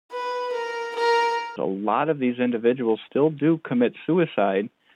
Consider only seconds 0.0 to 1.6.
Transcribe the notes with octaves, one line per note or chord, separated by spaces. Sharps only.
B4
A#4
A#4